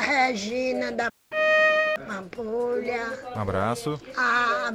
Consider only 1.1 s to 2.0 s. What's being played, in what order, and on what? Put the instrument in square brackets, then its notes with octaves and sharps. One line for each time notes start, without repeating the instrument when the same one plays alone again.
[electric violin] D#5